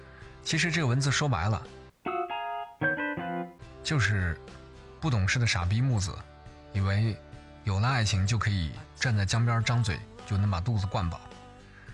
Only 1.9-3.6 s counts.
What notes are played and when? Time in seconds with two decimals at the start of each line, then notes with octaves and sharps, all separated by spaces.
2.06 F4 F#4 F5 D#6 E6
2.30 G#4 F5 G#5 A#5
2.81 D#3 B3 C#5 G6
2.97 D4 B4 C5
3.17 F3 C4 F4 B4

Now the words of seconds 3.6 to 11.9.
就是不懂事的傻逼木子，以为有了爱情就可以站在江边张嘴就能把肚子灌饱。